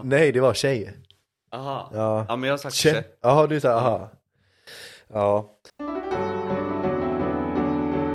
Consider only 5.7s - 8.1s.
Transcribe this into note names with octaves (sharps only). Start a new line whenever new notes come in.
D4
E4
F#4
G4
G2 F#3 F#4 A4
G2 F#3
D4
E4
E2 D3 F#3 D4 F#4
C4 E4
E2 D3 F#3 B3 D4
E2 D3 F#3 D4 F#4
D3 F#3 F#4 A4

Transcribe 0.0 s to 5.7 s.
nej det var tjej. Aha. Ja. Ja, men jag har sagt tje. Jaha, du sa aha. Ja.